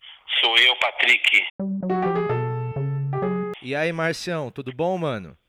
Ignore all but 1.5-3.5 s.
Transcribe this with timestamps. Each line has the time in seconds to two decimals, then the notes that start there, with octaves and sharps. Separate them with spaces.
1.60 G3
1.83 F#3
1.90 F#4
2.02 F3 G4
2.15 G#4
2.29 B2 A4
2.76 C#3
3.13 G4
3.22 F#3 G#4